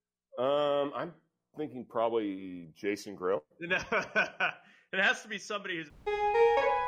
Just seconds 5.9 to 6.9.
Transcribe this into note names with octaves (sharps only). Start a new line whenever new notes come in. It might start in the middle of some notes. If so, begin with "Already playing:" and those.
G#4 G#5
A#4
C#5
B4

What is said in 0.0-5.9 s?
Um, I'm thinking probably Jason Grill. it has to be somebody who's